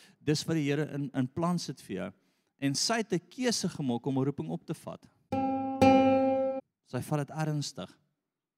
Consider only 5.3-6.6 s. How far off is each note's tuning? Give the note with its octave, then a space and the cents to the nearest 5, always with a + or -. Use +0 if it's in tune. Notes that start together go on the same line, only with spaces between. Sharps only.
C4 +35
C4 +30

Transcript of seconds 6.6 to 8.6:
Sy vat dit ernstig.